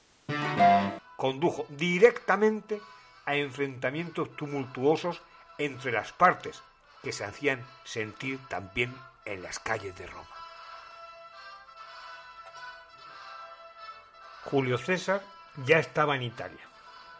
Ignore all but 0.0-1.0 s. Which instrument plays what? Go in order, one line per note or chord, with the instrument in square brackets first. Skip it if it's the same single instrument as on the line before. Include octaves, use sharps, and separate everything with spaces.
[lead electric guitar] D3
[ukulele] D#4 F#4
[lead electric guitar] G2 [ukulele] C5 F5
[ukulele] E4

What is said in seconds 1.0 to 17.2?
condujo directamente a enfrentamientos tumultuosos entre las partes que se hacían sentir también en las calles de Roma. Julio César ya estaba en Italia